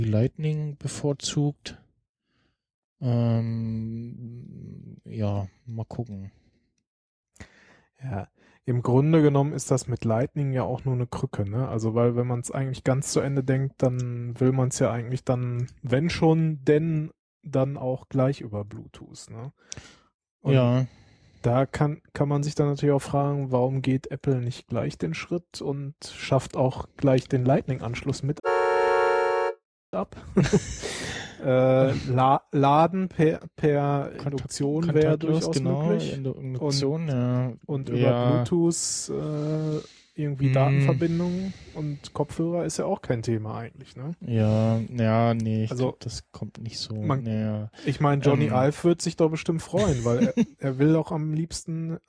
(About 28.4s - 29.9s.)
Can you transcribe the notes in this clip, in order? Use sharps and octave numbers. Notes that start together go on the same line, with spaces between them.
F#4 A4 A#4 C#5 F6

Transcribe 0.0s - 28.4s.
Lightning bevorzugt. Ähm, ja, mal gucken. Ja, im Grunde genommen ist das mit Lightning ja auch nur eine Krücke, ne? Also weil wenn man es eigentlich ganz zu Ende denkt, dann will man es ja eigentlich dann, wenn schon, denn dann auch gleich über Bluetooth, ne? Und ja, Da kann, kann man sich dann natürlich auch fragen, warum geht Apple nicht gleich den Schritt und schafft auch gleich den Lightning-Anschluss mit